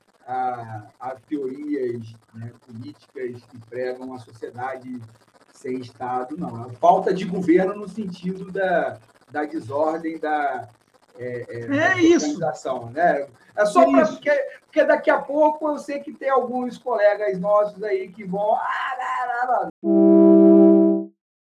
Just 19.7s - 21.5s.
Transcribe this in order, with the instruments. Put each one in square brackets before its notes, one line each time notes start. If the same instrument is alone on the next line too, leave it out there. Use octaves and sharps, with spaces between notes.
[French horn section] G3 E4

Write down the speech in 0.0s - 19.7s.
a, a teorias né, políticas que pregam uma sociedade sem Estado, não. É falta de governo no sentido da, da desordem, da, é, é, é isso. Né? É só para porque, porque daqui a pouco eu sei que tem alguns colegas nossos aí que vão. Ah,